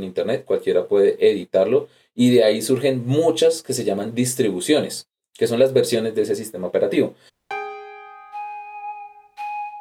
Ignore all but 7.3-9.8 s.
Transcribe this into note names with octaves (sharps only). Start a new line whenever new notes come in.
G#4 G5
G#5
G#5